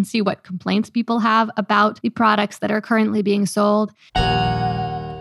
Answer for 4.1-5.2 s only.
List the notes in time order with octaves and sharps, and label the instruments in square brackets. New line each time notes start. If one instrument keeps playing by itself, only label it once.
[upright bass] A#1 G3 [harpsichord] D#2 G#5 A#5 [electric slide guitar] F#5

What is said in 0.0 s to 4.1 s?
see what complaints people have about the products that are currently being sold,